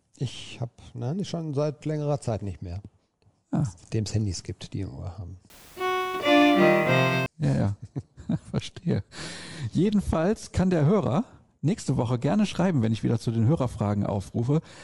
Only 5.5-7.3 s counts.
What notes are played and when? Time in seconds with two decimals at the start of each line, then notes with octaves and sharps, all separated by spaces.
5.79 F#4
6.23 D4 F4 D5
6.56 D#3 G3 F4 D#5
6.86 C3 F3 C5